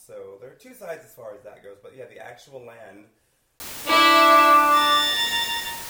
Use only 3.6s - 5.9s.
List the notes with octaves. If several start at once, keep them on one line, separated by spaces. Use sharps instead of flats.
D4 E4 E5
A#5 A6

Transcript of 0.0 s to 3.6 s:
So there are two sides as far as that goes. But yeah, the actual land